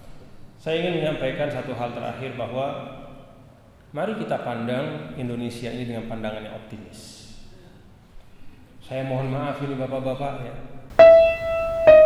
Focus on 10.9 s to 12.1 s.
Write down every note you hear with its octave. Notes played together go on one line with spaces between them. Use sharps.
E5
D#5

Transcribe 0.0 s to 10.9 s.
Saya ingin menyampaikan satu hal terakhir bahwa mari kita pandang Indonesia ini dengan pandangan yang optimis. Saya mohon maaf ini bapak-bapak ya,